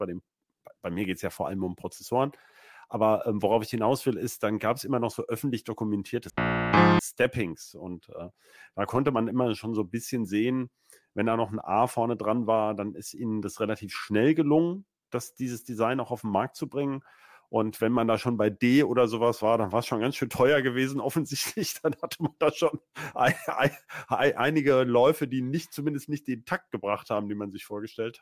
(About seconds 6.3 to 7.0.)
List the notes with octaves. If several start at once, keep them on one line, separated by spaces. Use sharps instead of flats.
A#1
G#2 F3 G#5